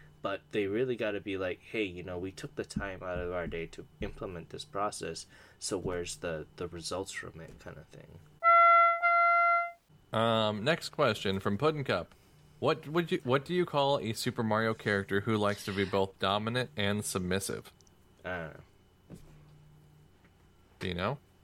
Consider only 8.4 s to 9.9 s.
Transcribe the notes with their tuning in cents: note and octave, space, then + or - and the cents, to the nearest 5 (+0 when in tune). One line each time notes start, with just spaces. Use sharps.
F5 -45
F5 -30